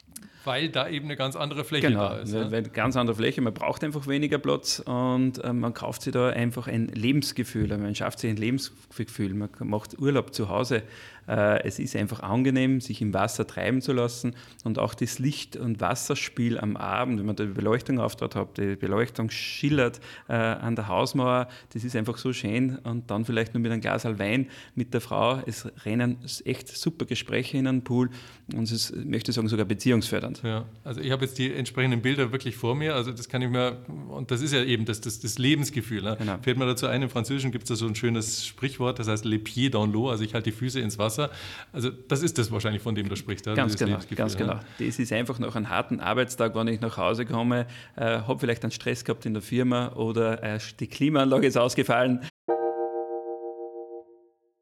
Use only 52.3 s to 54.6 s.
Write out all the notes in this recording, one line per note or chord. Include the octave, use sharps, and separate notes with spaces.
F4 A#4 D#5 G5